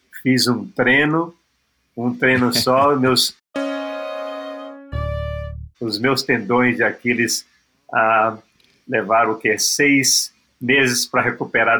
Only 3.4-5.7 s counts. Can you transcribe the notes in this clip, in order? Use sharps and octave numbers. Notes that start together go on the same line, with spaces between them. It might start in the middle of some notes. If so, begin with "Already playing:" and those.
B3 C#4 C5 D#5
D1 D5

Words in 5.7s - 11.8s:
os meus tendões de Aquiles ah, levaram o que? Seis meses para recuperar